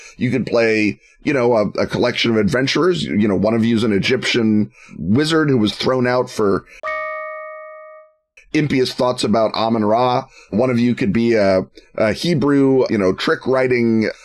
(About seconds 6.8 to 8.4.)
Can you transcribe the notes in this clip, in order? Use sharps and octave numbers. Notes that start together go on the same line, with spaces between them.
D#5 D6 D#6 A#6 C#7